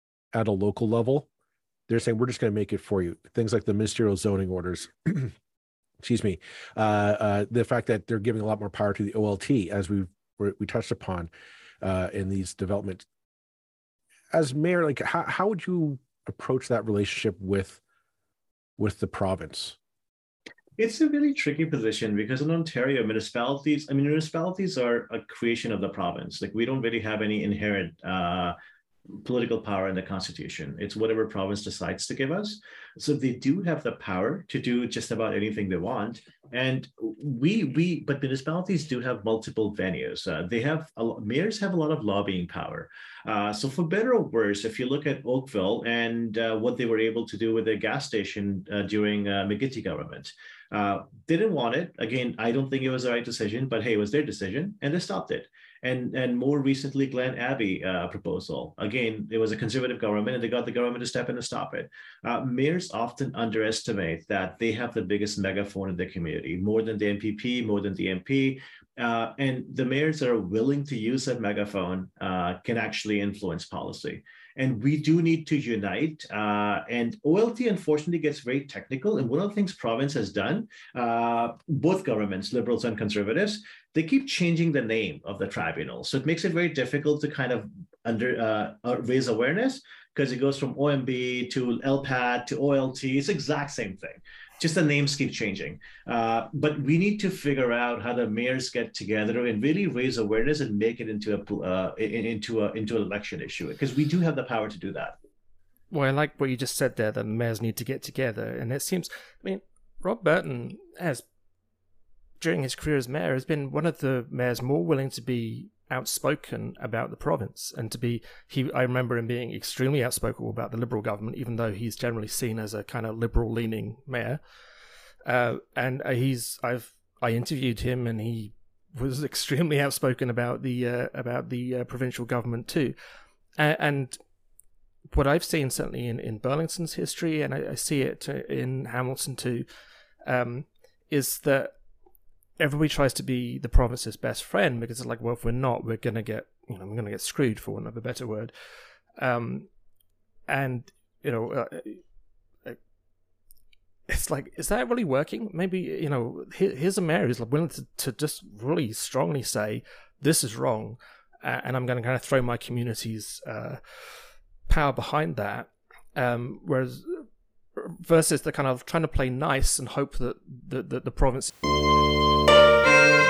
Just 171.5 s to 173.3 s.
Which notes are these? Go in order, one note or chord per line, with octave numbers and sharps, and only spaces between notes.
D2 C6
A#4 D5
D3 C5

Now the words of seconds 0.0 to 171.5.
at a local level. They're saying we're just going to make it for you. Things like the ministerial zoning orders. excuse me, uh, uh, the fact that they're giving a lot more power to the OLT, as we've we touched upon uh, in these developments. as mayor, like how how would you approach that relationship with with the province? It's a really tricky position because in Ontario, municipalities, I mean, municipalities are a creation of the province. Like we don't really have any inherent uh, political power in the constitution. It's whatever province decides to give us. So they do have the power to do just about anything they want. And we we but municipalities do have multiple venues. Uh, they have a, mayors have a lot of lobbying power. Uh, so for better or worse, if you look at Oakville and uh, what they were able to do with their gas station uh, during uh, government. Uh, didn't want it. Again, I don't think it was the right decision, but hey, it was their decision, and they stopped it and and more recently Glen Abbey uh, proposal. Again, it was a conservative government, and they got the government to step in and stop it. Uh, mayors often underestimate that they have the biggest megaphone in the community, more than the MPP, more than the MP. Uh, and the mayors that are willing to use that megaphone uh, can actually influence policy and we do need to unite. Uh, and OLT unfortunately gets very technical. And one of the things province has done, uh, both governments, liberals and conservatives, they keep changing the name of the tribunal. So it makes it very difficult to kind of under uh, uh raise awareness because it goes from OMB to LPAT to OLT. It's the exact same thing just the names keep changing. Uh, but we need to figure out how the mayors get together and really raise awareness and make it into a uh, into a into an election issue because we do have the power to do that. Well, I like what you just said there. The mayors need to get together, and it seems. I mean, Rob Burton has, during his career as mayor, has been one of the mayors more willing to be outspoken about the province. And to be he I remember him being extremely outspoken about the liberal government even though he's generally seen as a kind of liberal leaning mayor. Uh, and uh, he's I've I interviewed him and he was extremely outspoken about the uh, about the uh, provincial government too. And, and what I've seen certainly in, in Burlington's history and I, I see it in Hamilton too um, is that everybody tries to be the province's best friend because it's like, well, if we're not, we're gonna get, you know, we're gonna get screwed for want of a better word. Um, and you know, uh, uh it's like, is that really working? Maybe you know, here's a mayor who's willing to, to just really strongly say this is wrong, uh, and I'm going to kind of throw my community's uh, power behind that. Um, whereas versus the kind of trying to play nice and hope that the, the, the province